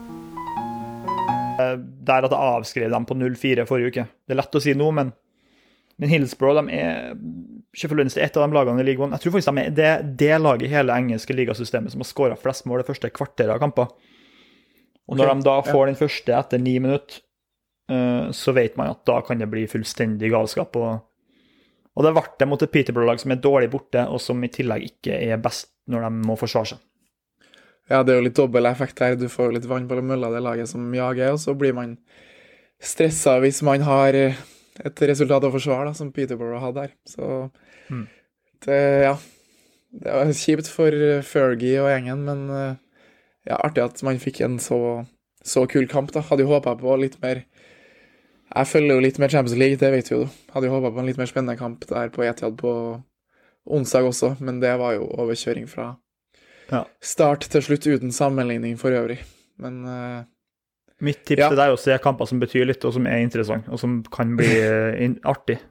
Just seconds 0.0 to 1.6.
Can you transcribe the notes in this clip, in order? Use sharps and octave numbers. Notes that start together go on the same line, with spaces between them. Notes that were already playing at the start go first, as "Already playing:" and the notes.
Already playing: A#3
E3
E3 B5
A#5
A#2 G#5
A#2
F#3 B5
A#5
B2 G#5